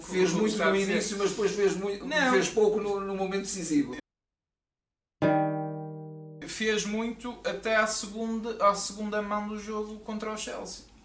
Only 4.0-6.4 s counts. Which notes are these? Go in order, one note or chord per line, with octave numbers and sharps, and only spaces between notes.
D#3 G3